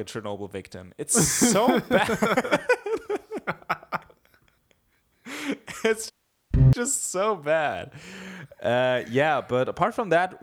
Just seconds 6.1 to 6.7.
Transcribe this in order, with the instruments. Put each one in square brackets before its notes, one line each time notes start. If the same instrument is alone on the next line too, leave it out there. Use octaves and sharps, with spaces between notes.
[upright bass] C3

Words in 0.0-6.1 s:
Chernobyl victim. It's so bad. It's